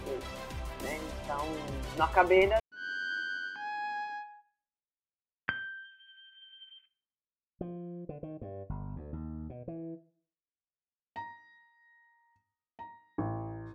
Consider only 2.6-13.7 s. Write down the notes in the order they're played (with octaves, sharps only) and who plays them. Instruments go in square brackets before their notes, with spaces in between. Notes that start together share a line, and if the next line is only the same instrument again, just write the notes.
[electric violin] F#6 G6
G#5
[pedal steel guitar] G6
[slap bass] F3
D3
D#3
G2
G1
D2
D#2
B2
E3
[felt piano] A#5
A#5
A1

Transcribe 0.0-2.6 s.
coisa. Né? Então, não acabei ainda